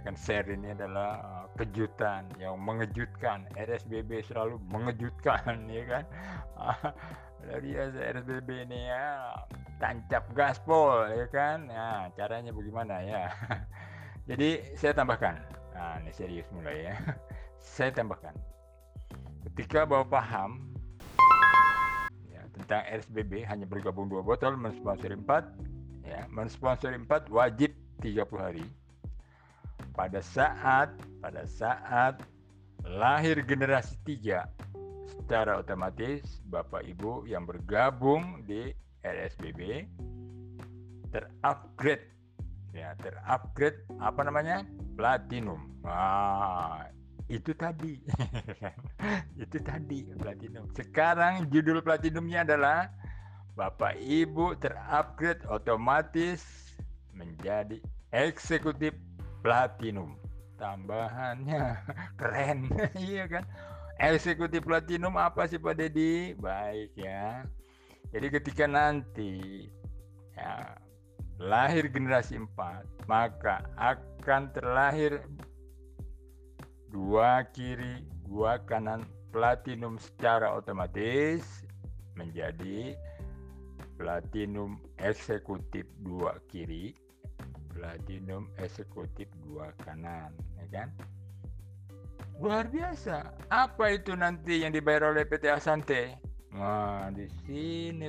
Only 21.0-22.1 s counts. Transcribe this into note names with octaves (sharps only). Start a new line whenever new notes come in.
C6
E6
G#6
C6